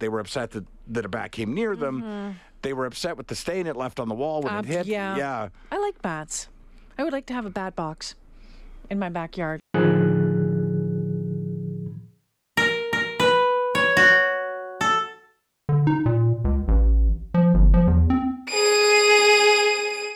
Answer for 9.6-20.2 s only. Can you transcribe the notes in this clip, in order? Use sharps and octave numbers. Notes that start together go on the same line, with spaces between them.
A2 D3 D#3 F3 G#4 F#6
A#4
A#4
B4
C#5
F#4
A4
D3
D#4
A#2
C#2
A1
F3
G1
F3
E2
C4
G#4 D#7